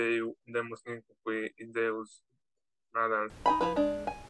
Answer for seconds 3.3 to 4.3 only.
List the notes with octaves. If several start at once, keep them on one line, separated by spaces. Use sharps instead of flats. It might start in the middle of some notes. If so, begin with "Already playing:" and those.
D#4 G#5 B5
F3 A3 E4 B4
G#3 D4
G#5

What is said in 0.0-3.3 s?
i u demo snimku koji ide uz, nadam